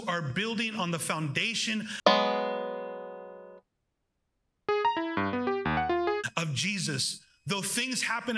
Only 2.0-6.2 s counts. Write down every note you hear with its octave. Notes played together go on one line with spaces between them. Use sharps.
F#3 G#3 B3
G#4
A#5
E4
G2
B3
G4
D#2
F#5
F4
G#4